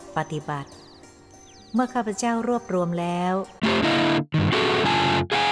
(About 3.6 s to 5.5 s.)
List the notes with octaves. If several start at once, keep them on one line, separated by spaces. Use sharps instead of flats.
A3 F4 G4 C5
D3 A#3 E4 D#5 F5
G2 D#3
C4 F#4 G#4 A4 E5 F#5
F#2 C#3 A3 F4 G#5 A5
G#4 F5 F#5 G#5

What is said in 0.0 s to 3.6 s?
ปฏิบัติเมื่อข้าพเจ้ารวบรวมแล้ว